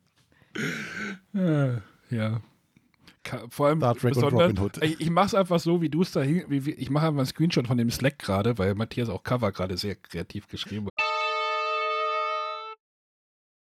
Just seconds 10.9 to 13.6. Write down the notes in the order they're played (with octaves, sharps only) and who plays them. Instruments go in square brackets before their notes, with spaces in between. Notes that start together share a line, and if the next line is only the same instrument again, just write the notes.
[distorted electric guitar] A4 A5 [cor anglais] D#5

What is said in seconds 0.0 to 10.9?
Ja. Vor allem Star Trek und besonders, Robin Hood. ich, ich mache es einfach so, wie du es da hin, wie, wie, ich mache einfach einen Screenshot von dem Slack gerade, weil Matthias auch Cover gerade sehr kreativ geschrieben